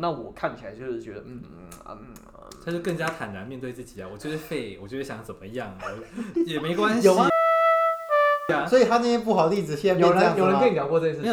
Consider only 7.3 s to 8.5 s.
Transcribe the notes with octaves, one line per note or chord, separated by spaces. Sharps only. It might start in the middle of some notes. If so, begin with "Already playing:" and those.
Already playing: E5
D5